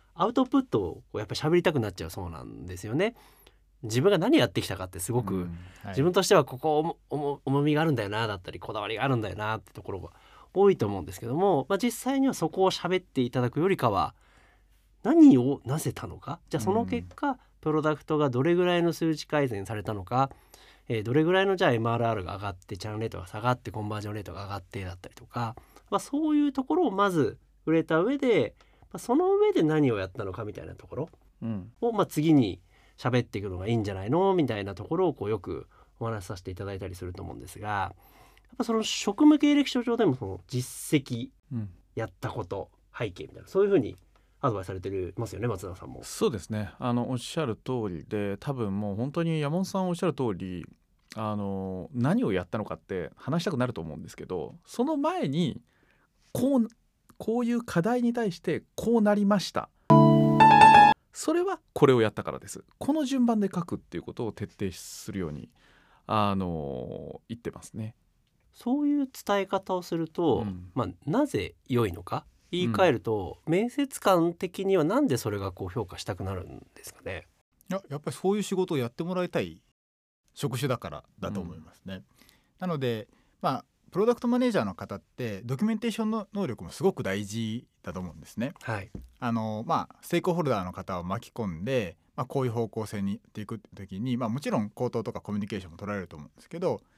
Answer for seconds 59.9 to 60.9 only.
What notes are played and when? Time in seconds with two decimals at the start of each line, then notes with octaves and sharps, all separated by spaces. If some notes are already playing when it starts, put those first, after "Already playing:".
Already playing: D3 A3 E4 B5
60.40 A5
60.51 G#5
60.61 A5
60.74 G#5